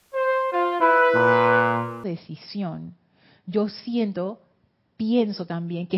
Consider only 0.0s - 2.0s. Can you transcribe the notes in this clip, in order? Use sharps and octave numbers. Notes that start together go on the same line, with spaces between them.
C5
F4
E4 B4
A#2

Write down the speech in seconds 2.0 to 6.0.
decisión, yo siento, pienso también que